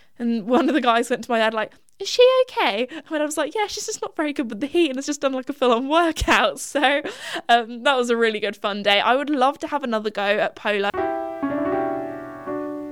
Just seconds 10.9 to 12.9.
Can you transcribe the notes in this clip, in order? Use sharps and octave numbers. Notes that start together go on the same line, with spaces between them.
F#4
E4 G4
C#4
D4
E4
F#4
E4 G4
D4 F#4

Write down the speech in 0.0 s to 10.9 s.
And one of the guys went to my dad, like, is she okay? And I was like, yeah, she's just not very good with the heat and has just done like a full on workout. So um, that was a really good fun day. I would love to have another go at polo.